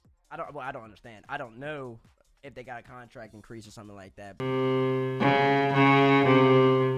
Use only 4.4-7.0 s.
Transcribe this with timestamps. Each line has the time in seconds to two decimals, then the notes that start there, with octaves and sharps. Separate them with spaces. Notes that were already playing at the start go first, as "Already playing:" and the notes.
Already playing: C3
5.20 C#3
5.74 C#3
6.26 C3